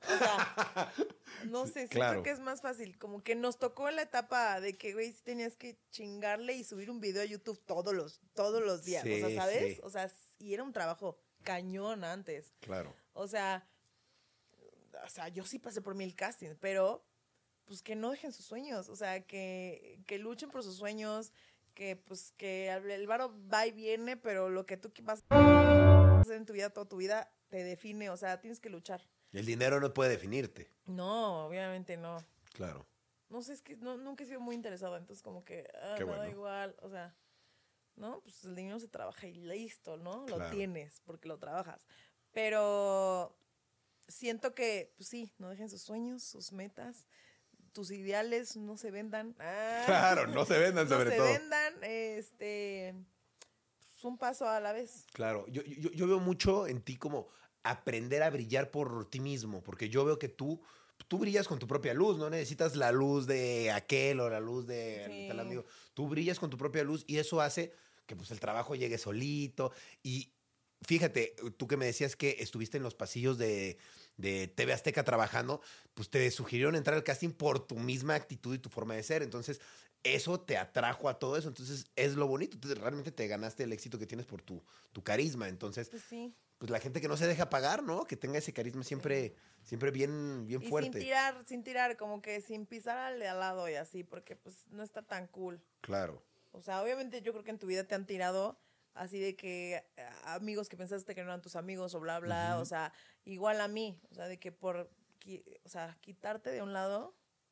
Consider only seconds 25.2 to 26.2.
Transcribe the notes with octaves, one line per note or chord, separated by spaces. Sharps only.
F2 D4
F#2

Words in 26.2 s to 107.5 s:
a hacer en tu vida, toda tu vida, te define, o sea, tienes que luchar. El dinero no puede definirte. No, obviamente no. Claro. No sé, es que no, nunca he sido muy interesada, entonces como que ah, me da igual, o sea, ¿no? Pues el dinero se trabaja y listo, ¿no? Lo tienes porque lo trabajas. Pero siento que, pues sí, no dejen sus sueños, sus metas, tus ideales no se vendan. Ah, Claro, no se vendan no sobre se todo. vendan, este, pues, un paso a la vez. Claro, yo, yo, yo veo mucho en ti como aprender a brillar por ti mismo, porque yo veo que tú, tú brillas con tu propia luz, no necesitas la luz de aquel o la luz de Sí. tal amigo. Tú brillas con tu propia luz y eso hace que pues el trabajo llegue solito. Y fíjate, tú que me decías que estuviste en los pasillos de, de TV Azteca trabajando, pues te sugirieron entrar al casting por tu misma actitud y tu forma de ser. Entonces, eso te atrajo a todo eso. Entonces, es lo bonito. Entonces, realmente te ganaste el éxito que tienes por tu, tu carisma. Entonces, Pues sí. pues la gente que no se deja pagar, ¿no? Que tenga ese carisma siempre, siempre bien, bien Y fuerte. sin tirar, sin tirar, como que sin pisar al de al lado y así, porque pues no está tan cool. Claro. O sea, obviamente yo creo que en tu vida te han tirado así de que amigos que pensaste que no eran tus amigos o bla, bla. O sea, igual a mí. O sea, de que por, o sea, quitarte de un lado